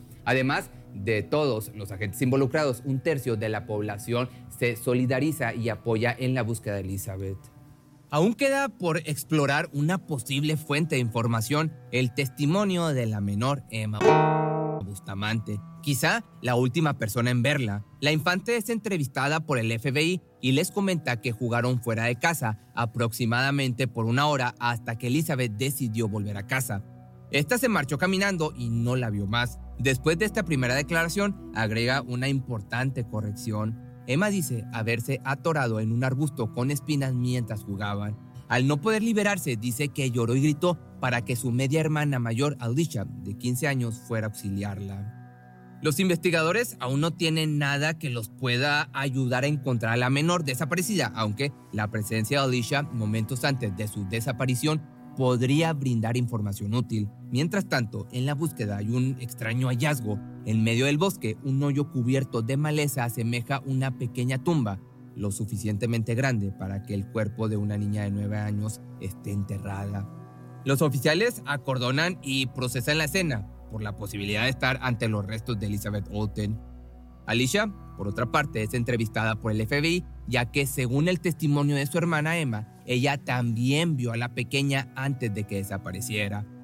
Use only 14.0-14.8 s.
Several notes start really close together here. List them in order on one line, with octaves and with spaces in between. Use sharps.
F#4 A3 D#3